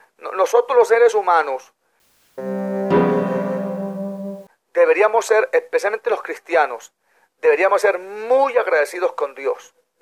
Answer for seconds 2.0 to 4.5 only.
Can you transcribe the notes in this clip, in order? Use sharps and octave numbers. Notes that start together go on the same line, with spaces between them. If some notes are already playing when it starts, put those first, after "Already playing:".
C3 G3
C#3 F3 G#3 B3